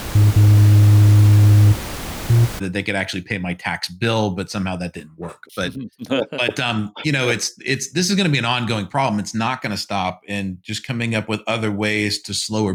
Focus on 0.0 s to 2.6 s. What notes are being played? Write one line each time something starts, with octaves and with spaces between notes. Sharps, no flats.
G#2
G#2
A#2